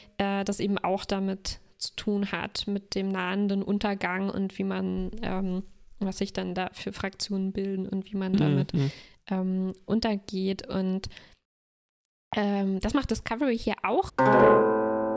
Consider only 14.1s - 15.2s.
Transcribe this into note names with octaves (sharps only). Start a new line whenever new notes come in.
C3
G#3
B2
A2